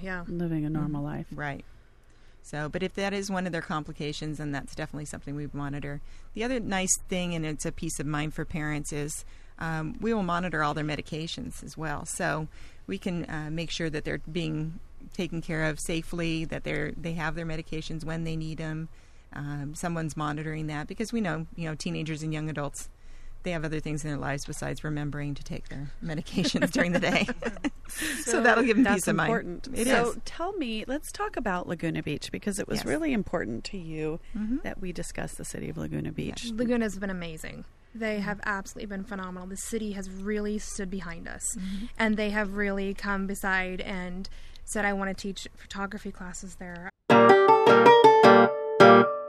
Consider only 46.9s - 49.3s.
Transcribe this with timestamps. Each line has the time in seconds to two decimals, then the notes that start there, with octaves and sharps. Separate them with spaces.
47.10 A#2 G3 A#3 A#4
47.29 G4
47.48 A4
47.66 A#2 G3 A#3 A#4
47.86 A#4
48.04 A4
48.23 A#2 G3 A#3
48.80 A#2 G3 A#3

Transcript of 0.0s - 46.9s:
yeah Living a normal Mhm. life. Right. So, but if that is one of their complications, then that's definitely something we monitor. The other nice thing, and it's a peace of mind for parents, is um, we will monitor all their medications as well. So we can uh, make sure that they're being taken care of safely, that they're they have their medications when they need them. Um, someone's monitoring that because we know you know teenagers and young adults they have other things in their lives besides remembering to take their medications during the day. so, that'll give them That's peace of mind. important. It so is. tell me, let's talk about Laguna Beach because it was Yes. really important to you Mhm. that we discuss the city of Laguna Beach. Laguna's been amazing. They have absolutely been phenomenal. The city has really stood behind us, and they have really come beside and said, "I want to teach photography classes there.